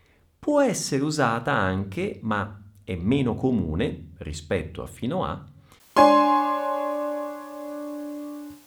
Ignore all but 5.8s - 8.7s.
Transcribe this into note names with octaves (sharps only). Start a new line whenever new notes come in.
D4 C#5 G#5 C6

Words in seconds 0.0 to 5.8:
Può essere usata anche, ma è meno comune rispetto a fino a,